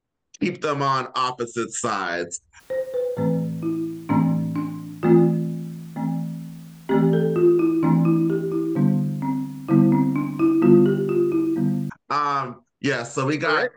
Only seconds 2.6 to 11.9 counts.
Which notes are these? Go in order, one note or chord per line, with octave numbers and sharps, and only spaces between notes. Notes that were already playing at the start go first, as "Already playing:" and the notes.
C5
B4
A2 E3 A3 C4 B4
E4
A2 E3 A3 C4 D4
D4
E3 A3 C4 F4
E3 A3 C4
E3 A3 C4 G4
A4
F4
E4
E3 A3 C4 D4
E4
G4
E4
D3 G3 B3 D4
C4
D3 G3 B3 E4
C4
D4
E4
D3 G3 B3 F4
G4
F4
E4
D3 G3 B3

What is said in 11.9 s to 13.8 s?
Um, yeah. So we got.